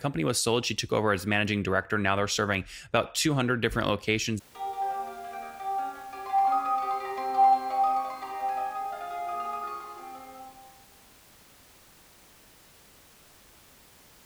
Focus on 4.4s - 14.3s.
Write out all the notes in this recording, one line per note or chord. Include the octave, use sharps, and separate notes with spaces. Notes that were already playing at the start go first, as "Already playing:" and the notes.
G4 A#4
G4
C5
A#3
G4 F5
A#3
G5
D#4
G4
C#4
C#4
G4 G#5
C6
G4
C6
C#4
D#6
C4 D#6
G4 C#6
C6
G4 A#5
C4 C6
G4
C6
C4
D#4 C#6
C4 D#6
C#6
D#4
C6
G4 A#5
C4
G#5
D#4
G#4
F4
F5
G#4
A#3 D#6
F6
G#4
D#6
F4 C#6
G#4 C6
C4
C4